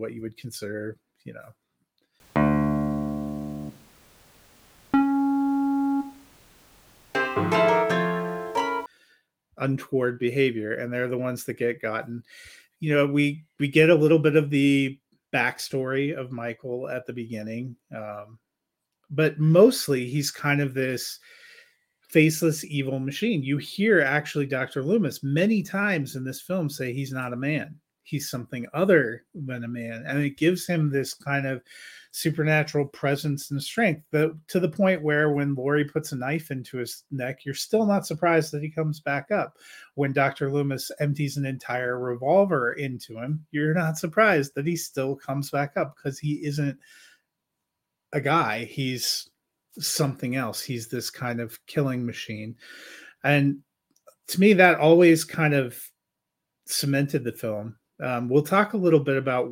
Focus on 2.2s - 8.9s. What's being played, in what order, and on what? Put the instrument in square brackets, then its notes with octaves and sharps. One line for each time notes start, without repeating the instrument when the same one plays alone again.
[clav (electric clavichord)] D2
[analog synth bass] C#4
[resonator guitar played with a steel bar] C4 G4 C5
[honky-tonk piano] G#2 D#3 F3
[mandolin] A3 C5 F6 [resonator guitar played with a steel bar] E4 A4
[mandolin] D4 A#4 F#5
[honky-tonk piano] F3 G6 A6 [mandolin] C4 F4 C#5
[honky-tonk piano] C#4 [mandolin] A#4 B5 F6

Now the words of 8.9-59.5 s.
untoward behavior and they're the ones that get gotten. You know we we get a little bit of the backstory of michael at the beginning um, but mostly he's kind of this faceless evil machine. You hear actually dr loomis many times in this film say he's not a man he's something other than a man. And it gives him this kind of supernatural presence and strength that to the point where when Laurie puts a knife into his neck you're still not surprised that he comes back up. When Dr. Loomis empties an entire revolver into him you're not surprised that he still comes back up because he isn't a guy. He's something else. He's this kind of killing machine. And to me that always kind of cemented the film um, we'll talk a little bit about